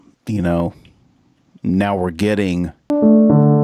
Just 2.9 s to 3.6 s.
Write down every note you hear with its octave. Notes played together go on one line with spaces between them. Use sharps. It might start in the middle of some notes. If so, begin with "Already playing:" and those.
Already playing: D4
A3
D3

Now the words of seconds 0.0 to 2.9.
you know now we're getting